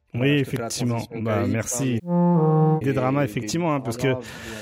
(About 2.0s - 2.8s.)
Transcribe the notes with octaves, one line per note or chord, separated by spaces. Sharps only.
F3
D#3